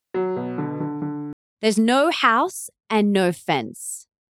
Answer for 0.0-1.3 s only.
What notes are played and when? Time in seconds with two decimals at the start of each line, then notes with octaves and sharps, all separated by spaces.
0.14 F#3
0.36 B2
0.58 D3
0.80 D3
1.02 D3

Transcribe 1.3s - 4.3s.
There's no house and no fence,